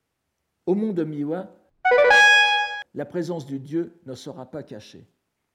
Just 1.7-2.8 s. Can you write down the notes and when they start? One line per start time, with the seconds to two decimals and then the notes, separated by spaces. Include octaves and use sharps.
1.85 F#5
1.91 B4
1.98 D5
2.04 B4
2.10 G#5